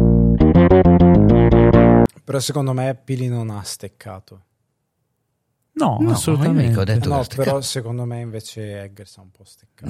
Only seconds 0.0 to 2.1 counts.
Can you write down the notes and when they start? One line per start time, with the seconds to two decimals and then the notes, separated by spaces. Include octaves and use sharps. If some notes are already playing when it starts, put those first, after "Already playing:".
Already playing: A#1 A#2
0.40 D#2 D#3
0.55 F2 F3
0.70 F#2 F#3
0.85 F2 F3
1.00 F2 F3
1.14 G#1 G#2
1.29 A#1 A#2
1.51 A#1 A#2
1.73 A#1 A#2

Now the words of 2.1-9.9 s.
però secondo me Pili non ha steccato. No, No, assolutamente. ho detto- No, però secondo me invece Eggers ha un po' steccato.